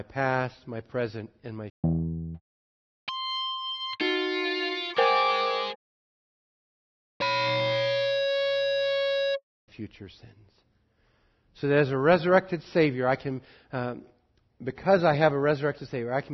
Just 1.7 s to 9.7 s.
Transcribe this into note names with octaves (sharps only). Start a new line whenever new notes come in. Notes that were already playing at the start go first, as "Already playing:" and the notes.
E2
C6
D#4 F4 F#4 C#7
G#3 A#4 C5 G5 G#5 D6
C#5 B5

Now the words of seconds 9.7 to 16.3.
future sins. So that as a resurrected Savior, I can, um, because I have a resurrected Savior, I can